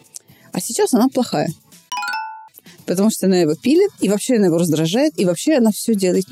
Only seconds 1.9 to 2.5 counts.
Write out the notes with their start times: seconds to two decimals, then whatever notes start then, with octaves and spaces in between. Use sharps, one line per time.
1.92 B5
1.97 G#5
2.02 F6
2.08 F#6
2.13 A5